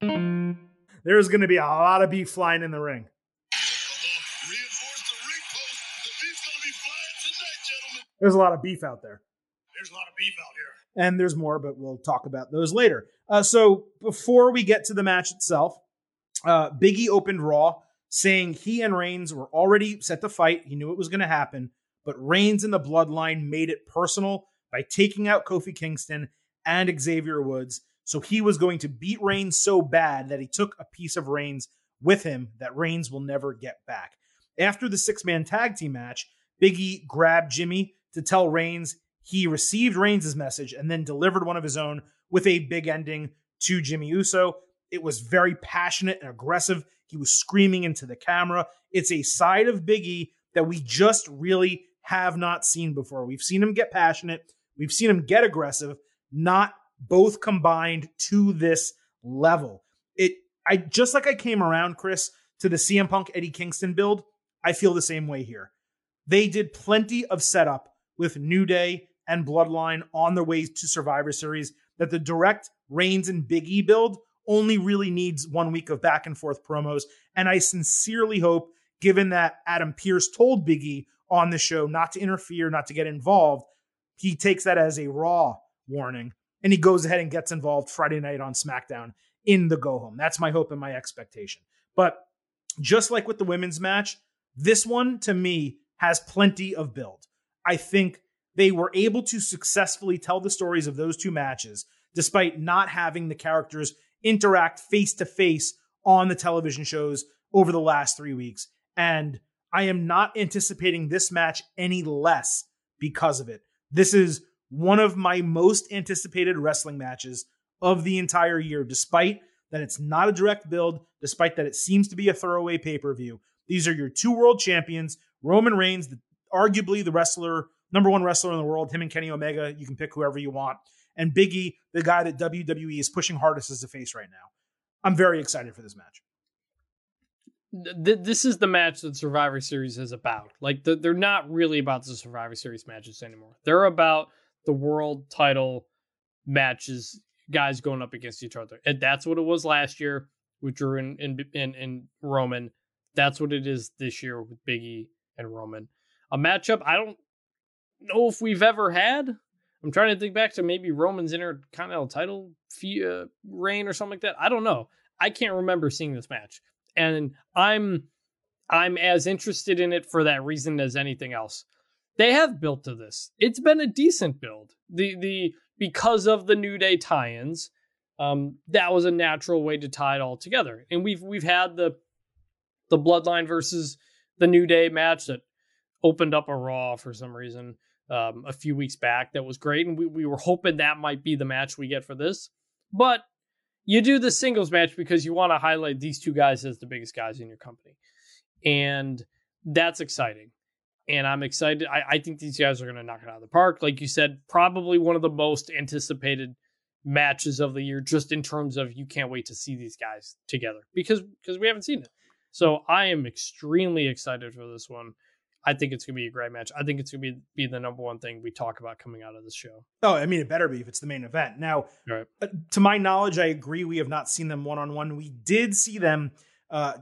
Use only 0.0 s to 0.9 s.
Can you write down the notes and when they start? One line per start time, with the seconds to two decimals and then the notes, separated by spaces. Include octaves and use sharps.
0.02 G#3
0.09 D#4
0.15 F3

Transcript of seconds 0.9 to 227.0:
there's going to be a lot of beef flying in the ring. Reinforce the ring post. The beef's gonna be flying tonight, gentlemen. There's a lot of beef out there. There's a lot of beef out here. and there's more, but we'll talk about those later. Uh, so before we get to the match itself, uh, Biggie opened Raw saying he and Reigns were already set to fight. He knew it was going to happen, but Reigns and the Bloodline made it personal by taking out Kofi Kingston and Xavier Woods. So he was going to beat Reigns so bad that he took a piece of Reigns with him that Reigns will never get back. After the six man tag team match, Biggie grabbed Jimmy to tell Reigns he received Reigns' message and then delivered one of his own with a big ending to Jimmy Uso. It was very passionate and aggressive. He was screaming into the camera. It's a side of Biggie that we just really have not seen before. We've seen him get passionate, we've seen him get aggressive, not both combined to this level. It I just like I came around, Chris, to the CM Punk Eddie Kingston build. I feel the same way here. They did plenty of setup with New Day and Bloodline on their way to Survivor Series that the direct Reigns and Big E build only really needs one week of back and forth promos. And I sincerely hope, given that Adam Pearce told Big E on the show not to interfere, not to get involved, he takes that as a raw warning and he goes ahead and gets involved Friday night on SmackDown in the go home. That's my hope and my expectation. But just like with the women's match, this one to me has plenty of build. I think they were able to successfully tell the stories of those two matches despite not having the characters interact face to face on the television shows over the last three weeks. And I am not anticipating this match any less because of it. This is one of my most anticipated wrestling matches of the entire year, despite that it's not a direct build, despite that it seems to be a throwaway pay per view. These are your two world champions, Roman Reigns, the, arguably the wrestler, number one wrestler in the world, him and Kenny Omega. You can pick whoever you want. And Biggie, the guy that WWE is pushing hardest as a face right now. I'm very excited for this match. This is the match that Survivor Series is about. Like they're not really about the Survivor Series matches anymore. They're about the world title matches, guys going up against each other. And that's what it was last year with Drew and and, and, and Roman. That's what it is this year with Biggie and Roman. A matchup I don't know if we've ever had. I'm trying to think back to maybe Roman's Intercontinental title fee, uh, reign or something like that. I don't know. I can't remember seeing this match, and I'm I'm as interested in it for that reason as anything else. They have built to this. It's been a decent build. The the because of the New Day tie-ins, um, that was a natural way to tie it all together. And we've we've had the the Bloodline versus the New Day match that opened up a Raw for some reason um, a few weeks back. That was great, and we we were hoping that might be the match we get for this. But you do the singles match because you want to highlight these two guys as the biggest guys in your company, and that's exciting. And I'm excited. I, I think these guys are going to knock it out of the park. Like you said, probably one of the most anticipated matches of the year, just in terms of you can't wait to see these guys together because because we haven't seen it. So I am extremely excited for this one. I think it's gonna be a great match. I think it's gonna be be the number one thing we talk about coming out of this show. Oh, I mean, it better be if it's the main event. Now, Right. to my knowledge, I agree. We have not seen them one on one. We did see them uh,